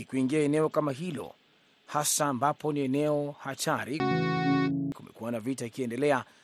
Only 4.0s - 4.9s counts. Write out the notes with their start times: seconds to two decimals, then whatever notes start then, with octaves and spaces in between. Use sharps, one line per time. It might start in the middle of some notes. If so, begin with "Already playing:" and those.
Already playing: C#3 A3 F#4
4.11 E3
4.45 C#3